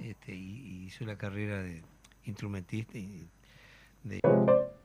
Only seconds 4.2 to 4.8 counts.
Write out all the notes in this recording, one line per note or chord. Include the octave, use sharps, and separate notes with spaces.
C3 F3 G#3 B4 C#5
C5 D5